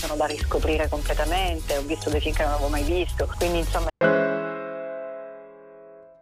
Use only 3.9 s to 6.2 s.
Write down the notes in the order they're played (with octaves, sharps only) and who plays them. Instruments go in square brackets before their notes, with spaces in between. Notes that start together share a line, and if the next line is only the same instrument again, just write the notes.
[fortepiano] E3 G#3 C#4 [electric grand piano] C5 E5 F#6